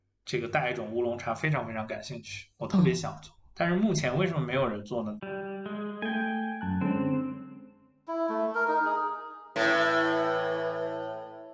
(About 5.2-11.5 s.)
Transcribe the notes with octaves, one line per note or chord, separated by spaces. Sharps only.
G3
G#3
A3 G5 G#5
F#2 A5 F#6
D3 G#3 C4 C#4
E4
A3
A#4
D#4
G#4
A2 E3